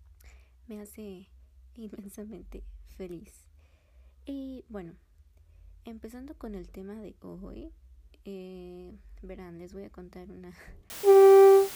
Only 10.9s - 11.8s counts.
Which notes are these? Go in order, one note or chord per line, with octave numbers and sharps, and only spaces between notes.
G4